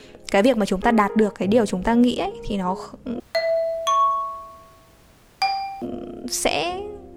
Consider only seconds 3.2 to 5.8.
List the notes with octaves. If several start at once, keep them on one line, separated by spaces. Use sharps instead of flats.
E5
C#6
G5